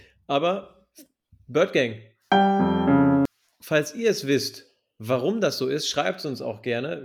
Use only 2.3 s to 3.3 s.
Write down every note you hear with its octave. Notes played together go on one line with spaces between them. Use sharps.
G3 G5
F2
C#3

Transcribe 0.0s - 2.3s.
Aber Bird Gang,